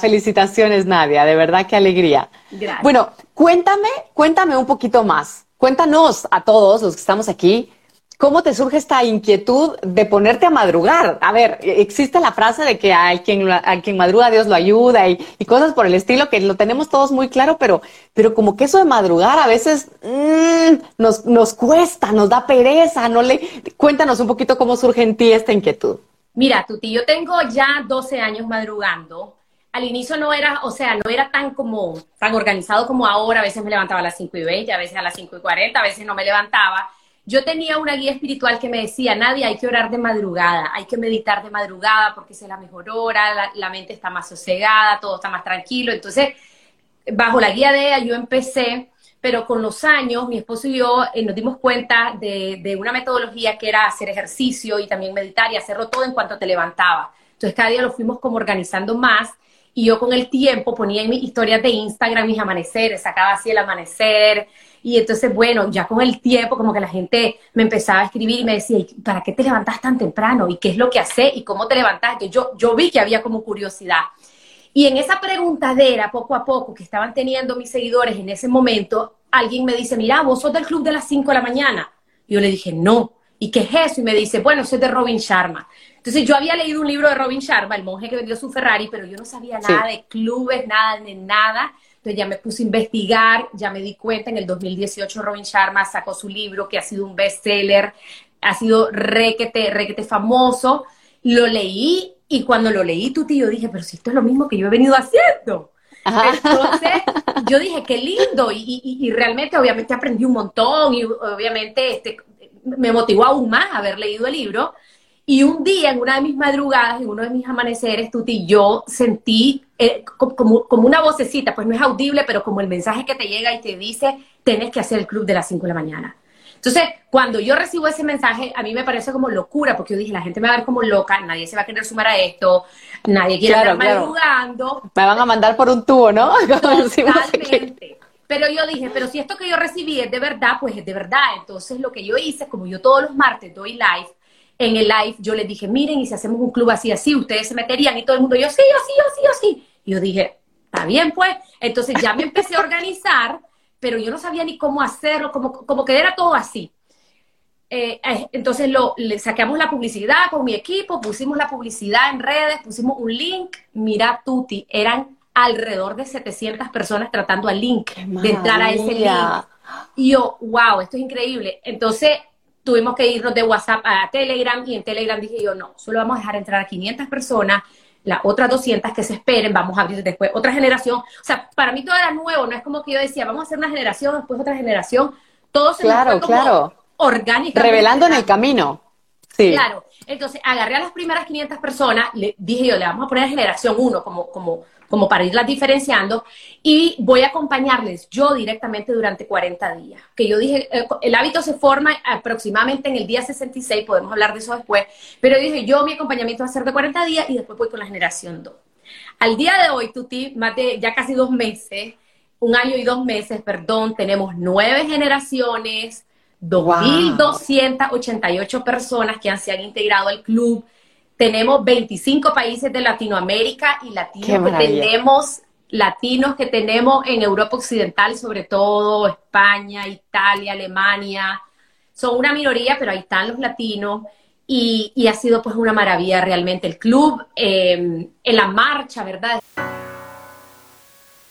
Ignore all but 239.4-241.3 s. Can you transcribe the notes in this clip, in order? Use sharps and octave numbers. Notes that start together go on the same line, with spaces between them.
F#2 B2 D4 C#5 F#6 B6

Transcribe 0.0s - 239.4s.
Felicitaciones, Nadia, de verdad, qué alegría. Gracias. Bueno, cuéntame, cuéntame un poquito más. Cuéntanos a todos los que estamos aquí, ¿cómo te surge esta inquietud de ponerte a madrugar? A ver, existe la frase de que al quien, al quien madruga Dios lo ayuda y, y cosas por el estilo que lo tenemos todos muy claro, pero, pero como que eso de madrugar a veces mm, nos, nos cuesta, nos da pereza, no le... Cuéntanos un poquito cómo surge en ti esta inquietud. Mira, Tuti, yo tengo ya 12 años madrugando. Al inicio no era, o sea, no era tan como, tan organizado como ahora. A veces me levantaba a las 5 y 20, a veces a las 5 y 40, a veces no me levantaba. Yo tenía una guía espiritual que me decía, Nadia, hay que orar de madrugada, hay que meditar de madrugada porque es la mejor hora, la, mente está más sosegada, todo está más tranquilo. Entonces, bajo la guía de ella yo empecé, pero con los años mi esposo y yo eh, nos dimos cuenta de, una metodología que era hacer ejercicio y también meditar y hacerlo todo en cuanto te levantaba. Entonces cada día lo fuimos como organizando más y yo con el tiempo ponía en mis historias de Instagram mis amaneceres, sacaba así el amanecer y entonces bueno, ya con el tiempo como que la gente me empezaba a escribir y me decía, "¿Y ¿para qué te levantas tan temprano? ¿Y qué es lo que haces? ¿Y cómo te levantas? Que yo, yo vi que había como curiosidad. Y en esa preguntadera, poco a poco, que estaban teniendo mis seguidores en ese momento, alguien me dice, mira, vos sos del club de las 5 de la mañana. Y yo le dije, no. ¿Y qué es eso? Y me dice, bueno, soy de Robin Sharma. Entonces yo había leído un libro de Robin Sharma, el monje que vendió su Ferrari, pero yo no sabía Sí. nada de clubes, nada de nada. Entonces ya me puse a investigar, ya me di cuenta, en el 2018 Robin Sharma sacó su libro que ha sido un bestseller, ha sido requete, requete famoso. Lo leí y cuando lo leí, tu tío, dije, pero si esto es lo mismo que yo he venido haciendo. Ajá. Entonces, yo dije, qué lindo, y, y- y realmente, obviamente, aprendí un montón, y obviamente este, me motivó aún más haber leído el libro. Y un día, en una de mis madrugadas, en uno de mis amaneceres, Tuti, yo sentí eh, co- como, como una vocecita, pues no es audible, pero como el mensaje que te llega y te dice, tenés que hacer el club de las 5 de la mañana. Entonces, cuando yo recibo ese mensaje, a mí me parece como locura, porque yo dije, la gente me va a ver como loca, nadie se va a querer sumar a esto, nadie quiere Claro, claro. madrugando. Me van a mandar por un tubo, ¿no? Totalmente. Pero yo dije, pero si esto que yo recibí es de verdad, pues es de verdad. Entonces lo que yo hice, como yo todos los martes doy live, en el live yo les dije, miren, y si hacemos un club así, así, ustedes se meterían y todo el mundo, yo sí, yo sí, yo sí, yo sí. Y yo dije, está bien pues. Entonces ya me empecé a organizar, pero yo no sabía ni cómo hacerlo, como, como que era todo así. Eh, eh, entonces lo, le sacamos la publicidad con mi equipo, pusimos la publicidad en redes, pusimos un link. Mira, Tuti, eran alrededor de 700 personas tratando al link, de entrar a ese link. Y yo, wow, esto es increíble. Entonces tuvimos que irnos de WhatsApp a Telegram y en Telegram dije yo, no, solo vamos a dejar entrar a 500 personas, las otras 200 que se esperen, vamos a abrir después otra generación. O sea, para mí todo era nuevo, no es como que yo decía, vamos a hacer una generación, después otra generación. Todo se Claro, fue como claro. orgánicamente. Revelando en el camino. Sí. Claro, entonces agarré a las primeras 500 personas, le dije yo, le vamos a poner generación 1 como, como, como para irlas diferenciando y voy a acompañarles yo directamente durante 40 días. Que yo dije, eh, el hábito se forma aproximadamente en el día 66, podemos hablar de eso después, pero dije yo mi acompañamiento va a ser de 40 días y después voy con la generación 2. Al día de hoy, Tuti, más de ya casi dos meses, un año y dos meses, perdón, tenemos nueve generaciones, 2.288 personas que se han integrado al club. Tenemos 25 países de Latinoamérica y latinos que maravilla. tenemos latinos que tenemos en Europa Occidental, sobre todo España, Italia, Alemania, son una minoría, pero ahí están los latinos. Y, ha sido pues una maravilla realmente el club, em, en la marcha, ¿verdad?